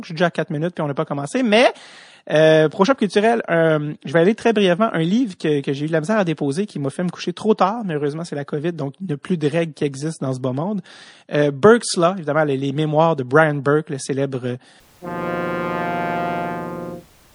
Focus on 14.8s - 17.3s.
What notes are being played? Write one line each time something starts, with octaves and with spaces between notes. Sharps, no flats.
D#2 B2 F3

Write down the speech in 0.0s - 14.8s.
Je suis déjà à 4 minutes puis on n'a pas commencé. Mais euh, ProShop culturel, euh, je vais aller très brièvement. Un livre que, que j'ai eu de la misère à déposer qui m'a fait me coucher trop tard, mais heureusement c'est la COVID, donc il n'y a plus de règles qui existent dans ce beau monde. Euh, Burke's Law, évidemment, les, mémoires de Brian Burke, le célèbre